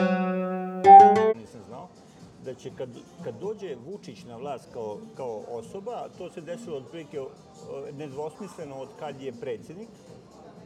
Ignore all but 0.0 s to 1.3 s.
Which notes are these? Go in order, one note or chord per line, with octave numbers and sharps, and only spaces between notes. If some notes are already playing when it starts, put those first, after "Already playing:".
Already playing: F#3
G3
G#3
A3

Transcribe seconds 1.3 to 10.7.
nisam znao da će kad, kad dođe Vučić na vlast kao, kao osoba, to se desilo otprilike nedvosmisleno od kad je predsjednik,